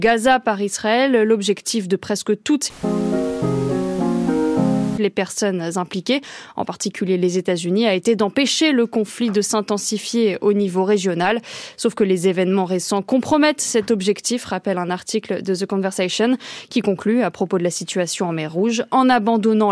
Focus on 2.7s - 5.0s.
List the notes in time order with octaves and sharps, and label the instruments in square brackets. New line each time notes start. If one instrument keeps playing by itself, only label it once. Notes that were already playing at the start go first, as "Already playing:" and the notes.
[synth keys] F3 G#3 C4 F4 G#4
C4 F#4 A#4 D#5
C3 F3 C4 D#4 G#4
F#3 C4 F#4 C#5
F3 A#3 C#4 F4
C4 D#4 A#4
C#3 F3 G#3 C4